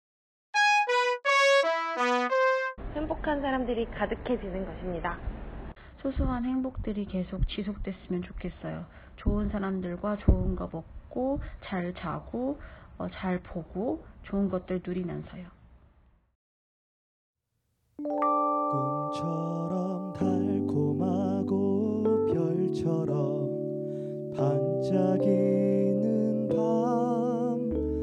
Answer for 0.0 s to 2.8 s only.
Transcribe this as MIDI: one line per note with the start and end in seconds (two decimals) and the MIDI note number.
0.55 0.81 80
0.87 1.13 71
1.26 1.60 73
1.63 1.93 64
1.97 2.25 59
2.30 2.68 72